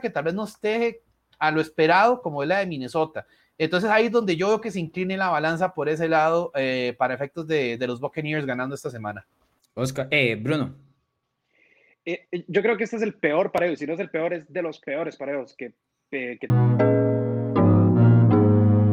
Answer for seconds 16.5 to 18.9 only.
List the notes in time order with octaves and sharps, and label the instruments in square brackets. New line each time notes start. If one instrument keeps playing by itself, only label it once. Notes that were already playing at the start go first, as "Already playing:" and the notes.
Already playing: [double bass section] B2 [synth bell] G#3 B3 D#4
[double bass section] A#2 [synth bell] C#4 G#4 B4 D#5
[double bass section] G#2 [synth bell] F3 B3 D#4 F#4
[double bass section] A#2
[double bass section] G#2 [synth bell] A#3 D#4 G#4